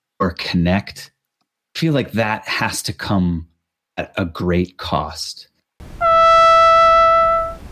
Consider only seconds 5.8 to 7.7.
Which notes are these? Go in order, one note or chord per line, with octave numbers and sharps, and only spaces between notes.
E5